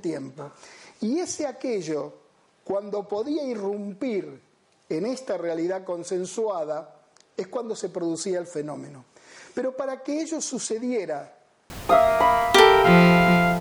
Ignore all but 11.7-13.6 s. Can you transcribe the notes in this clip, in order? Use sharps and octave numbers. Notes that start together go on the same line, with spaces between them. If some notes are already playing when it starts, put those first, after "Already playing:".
A#3 E5 F5 D#6
B5
G4 A4 A#4
F3 F5